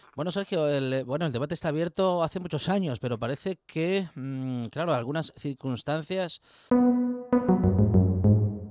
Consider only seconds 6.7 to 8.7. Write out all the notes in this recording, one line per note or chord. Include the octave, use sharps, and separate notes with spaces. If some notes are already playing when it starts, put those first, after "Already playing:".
B3
B3
F#3
F#2
G#2
F#2
G#2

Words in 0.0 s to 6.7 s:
Bueno, Sergio, el, bueno, el debate está abierto hace muchos años, pero parece que, mm, claro, algunas circunstancias